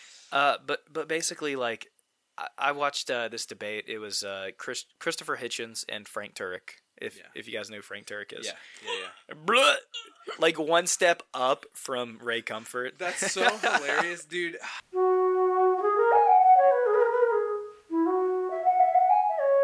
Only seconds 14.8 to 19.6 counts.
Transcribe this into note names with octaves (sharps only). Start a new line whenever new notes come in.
F#4
F#4
G#4
A#4
G#5
F#5
F#5
C#5
B4
G#4
B4
A#4
B4
A#4
G#4
E4
F#4
E5
F#5
E5
F#5
G#5
E5
C#5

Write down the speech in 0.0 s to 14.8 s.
Uh, but but basically, like I, I watched uh, this debate. It was uh, Chris, Christopher Hitchens and Frank Turek. If Yeah. if you guys know who Frank Turek is, yeah, yeah, yeah. Blah! like one step up from Ray Comfort. That's so hilarious, dude.